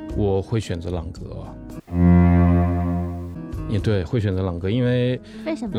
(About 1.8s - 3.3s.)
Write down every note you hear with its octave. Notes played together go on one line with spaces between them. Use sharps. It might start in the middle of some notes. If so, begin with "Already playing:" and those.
F2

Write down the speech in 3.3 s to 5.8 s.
也对，会选择朗格，因为为什么？